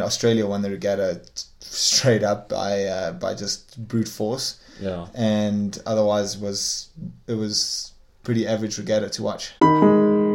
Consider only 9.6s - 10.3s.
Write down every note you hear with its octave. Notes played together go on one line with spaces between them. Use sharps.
D#3 B5
G#3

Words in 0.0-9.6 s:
Australia won the regatta straight up by uh, by just brute force, yeah. and otherwise was it was pretty average regatta to watch.